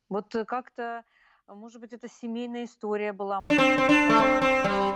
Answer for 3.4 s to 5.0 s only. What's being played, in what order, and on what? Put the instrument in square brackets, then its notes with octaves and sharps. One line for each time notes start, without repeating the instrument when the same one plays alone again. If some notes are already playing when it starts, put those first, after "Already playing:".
[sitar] D4
C4
C4
D4
A3
C4
C4
G3